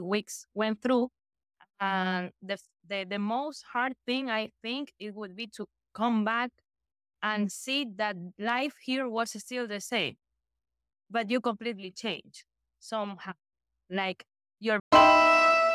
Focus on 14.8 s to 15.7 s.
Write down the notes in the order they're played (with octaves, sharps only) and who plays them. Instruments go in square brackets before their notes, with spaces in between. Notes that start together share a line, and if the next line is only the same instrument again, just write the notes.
[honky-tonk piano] D#4 F#7 [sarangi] E5 [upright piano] G5 B5 C6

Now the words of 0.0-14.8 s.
weeks went through. And the, the, the most hard thing I think it would be to come back and see that life here was still the same, but you completely change somehow. Like your